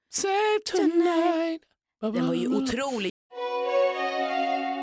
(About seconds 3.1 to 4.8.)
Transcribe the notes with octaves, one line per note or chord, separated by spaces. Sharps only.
C#4 F#4 B4
C#5
D#5
F5